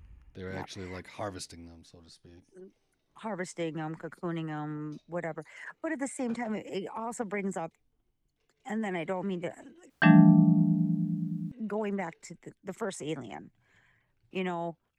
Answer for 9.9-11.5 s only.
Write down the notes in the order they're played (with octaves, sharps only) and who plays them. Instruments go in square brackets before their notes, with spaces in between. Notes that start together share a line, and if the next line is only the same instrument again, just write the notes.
[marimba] E3 F3 G3 A3 D4